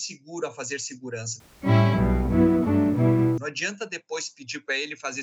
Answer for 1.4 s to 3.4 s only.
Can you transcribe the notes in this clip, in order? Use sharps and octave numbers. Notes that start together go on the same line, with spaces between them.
A2 G3 C#4 E4
B1 B2 G3
G2 F#3 B3 E4
G2 F#3 A3 D4
B2 G3 B3 E4